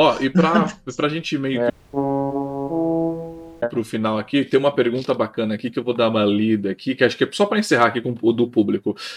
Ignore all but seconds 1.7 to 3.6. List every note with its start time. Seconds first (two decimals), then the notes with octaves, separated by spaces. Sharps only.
1.95 C#3
2.33 C#3
2.70 E3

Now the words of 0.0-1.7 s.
Ó, e pra, pra gente ir meio É.